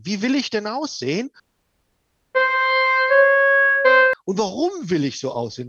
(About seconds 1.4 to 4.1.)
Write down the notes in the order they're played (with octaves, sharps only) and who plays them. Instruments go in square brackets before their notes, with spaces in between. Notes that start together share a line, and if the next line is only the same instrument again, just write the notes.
[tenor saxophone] C5
[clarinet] C#5
[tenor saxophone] C5